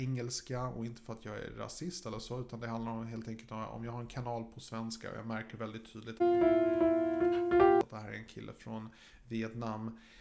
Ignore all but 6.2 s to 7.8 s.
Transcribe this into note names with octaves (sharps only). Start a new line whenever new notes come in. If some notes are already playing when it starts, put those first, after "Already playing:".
Already playing: F4
E4
E4
F4
F4
G4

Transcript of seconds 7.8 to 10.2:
att det här är en kille från Vietnam.